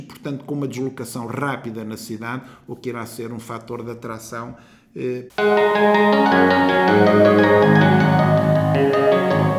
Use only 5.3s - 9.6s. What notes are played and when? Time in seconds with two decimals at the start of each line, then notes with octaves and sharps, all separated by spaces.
5.38 G#3 F#5
5.57 G#3 A#5
5.75 G#3 G#5
5.94 G#3 A#5
6.13 C#4 A#5
6.26 F#5
6.32 F#2 G#5
6.51 C#4 A#5
6.69 F#3 G#5
6.88 G#2 F#5
7.07 G#2 D#5
7.25 G#2 C#5
7.39 G#5
7.43 G#2 A#5
7.62 G#1 G#5
7.75 G#5
7.81 F#3 F#5
8.00 G#1 F#5
8.19 G#1 D#5
8.37 G#1
8.55 G#1
8.75 C#3
8.93 C#3 D#5
9.12 F#3 C#5
9.30 G#1 C#5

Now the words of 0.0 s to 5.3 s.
portanto, com uma deslocação rápida na cidade, o que irá ser um fator de atração eh,